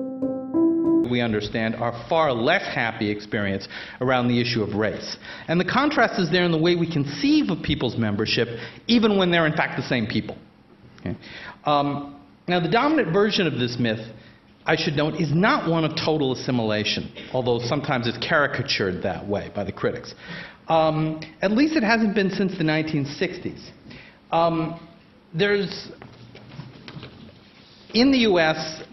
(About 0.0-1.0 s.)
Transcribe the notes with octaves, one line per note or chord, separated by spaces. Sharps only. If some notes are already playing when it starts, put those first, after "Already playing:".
Already playing: C4
C4
E4
E4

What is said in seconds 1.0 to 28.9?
we understand our far less happy experience around the issue of race. And the contrast is there in the way we conceive of people's membership, even when they're in fact the same people. Okay? Um, now, the dominant version of this myth I should note, is not one of total assimilation, although sometimes it's caricatured that way by the critics. Um, at least it hasn't been since the 1960s. Um, there's, in the US,